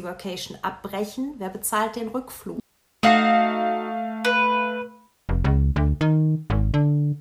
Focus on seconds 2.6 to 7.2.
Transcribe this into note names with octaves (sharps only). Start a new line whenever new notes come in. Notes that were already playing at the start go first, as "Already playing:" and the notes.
A3 D#4 F#4 F5 C7
B4
F1
C#2
D2
D#3
G#1
D3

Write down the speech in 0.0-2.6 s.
Workation abbrechen, wer bezahlt den Rückflug?